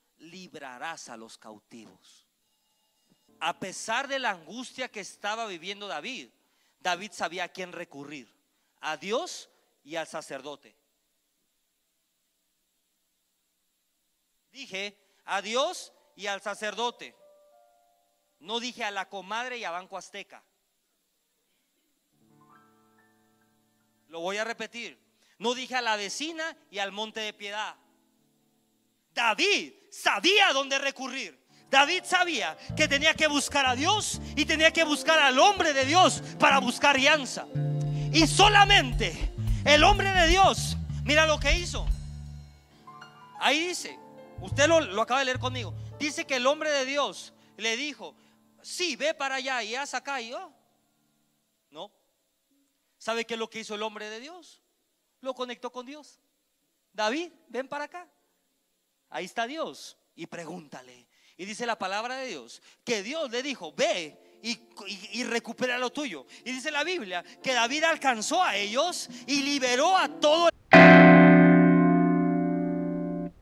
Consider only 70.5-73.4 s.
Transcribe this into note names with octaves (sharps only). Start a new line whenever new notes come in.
F3 C4 D4 F4 F#4 E5